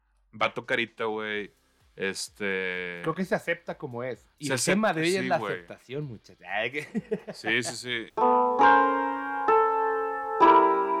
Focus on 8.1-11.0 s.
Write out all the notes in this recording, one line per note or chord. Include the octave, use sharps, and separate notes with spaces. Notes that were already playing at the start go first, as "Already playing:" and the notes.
A3 B3
C#4 A#4 C5
A4
G3 E4 A#4